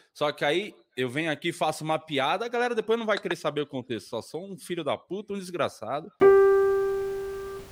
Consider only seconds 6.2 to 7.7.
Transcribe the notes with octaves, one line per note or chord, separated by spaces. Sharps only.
G4